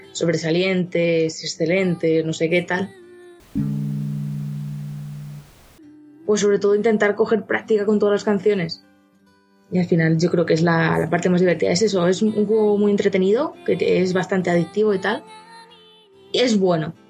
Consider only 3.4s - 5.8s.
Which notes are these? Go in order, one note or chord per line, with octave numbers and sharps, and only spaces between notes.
D3 G#3 C#4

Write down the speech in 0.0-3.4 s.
sobresalientes, excelentes, no sé qué tal